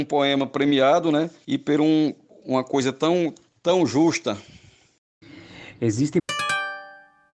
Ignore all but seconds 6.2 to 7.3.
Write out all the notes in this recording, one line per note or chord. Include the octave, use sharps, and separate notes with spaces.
D5
G#5
G5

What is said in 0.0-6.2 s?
poema premiado, né? E por um, uma coisa tão, tão justa Existem